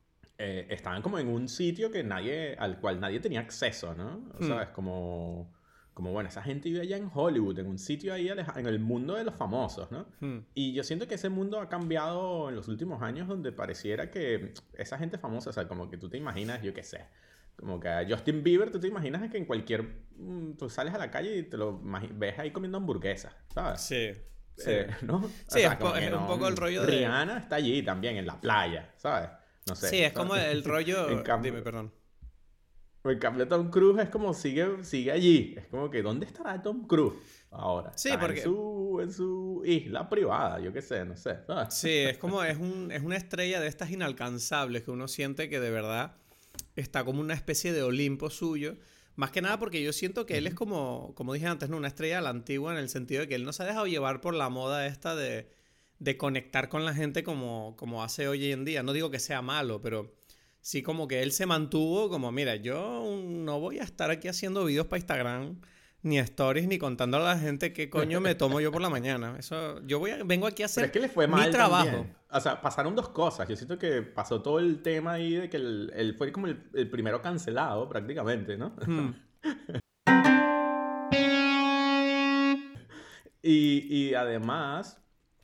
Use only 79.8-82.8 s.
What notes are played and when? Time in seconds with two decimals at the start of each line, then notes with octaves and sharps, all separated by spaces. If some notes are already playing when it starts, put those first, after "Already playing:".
80.07 F#3 C4 B4
80.24 C4 D4
81.12 C#4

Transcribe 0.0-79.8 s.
eh, estaban como en un sitio que nadie, al cual nadie tenía acceso, ¿no? O sea, mm. es como como bueno, esa gente vive allá en Hollywood, en un sitio ahí en el mundo de los famosos, ¿no? Hmm. Y yo siento que ese mundo ha cambiado en los últimos años donde pareciera que esa gente famosa, o sea, como que tú te imaginas, yo qué sé, como que a Justin Bieber tú te imaginas que en cualquier... Mm, tú sales a la calle y te lo ves ahí comiendo hamburguesas, ¿sabes? Sí. Sí, eh, ¿no? Sí, es, un poco el rollo de... Rihanna está allí también, en la playa, ¿sabes? No sé. Sí, es como el rollo... Dime, perdón. En cambio, Tom Cruise es como sigue, sigue allí. Es como que, ¿dónde estará Tom Cruise ahora? Sí, porque... En su, en su isla privada, yo qué sé, no sé. Sí, es como, es, un, es una estrella de estas inalcanzables que uno siente que de verdad está como una especie de Olimpo suyo. Más que nada porque yo siento que él es como, como dije antes, ¿no? una estrella a la antigua en el sentido de que él no se ha dejado llevar por la moda esta de, de conectar con la gente como, como hace hoy en día. No digo que sea malo, pero sí como que él se mantuvo como, mira, yo no voy a estar aquí haciendo videos para Instagram, ni stories, ni contando a la gente qué coño me tomo yo por la mañana. Eso, yo voy vengo aquí a hacer es que le fue mal mi trabajo. O sea, pasaron dos cosas. Yo siento que pasó todo el tema ahí de que él, fue como el, primero cancelado prácticamente, ¿no? Hmm.